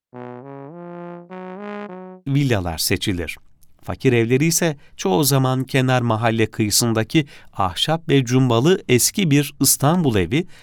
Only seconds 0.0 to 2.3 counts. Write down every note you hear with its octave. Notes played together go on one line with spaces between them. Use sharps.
B2
C#3
F3
F#3
G#3
F#3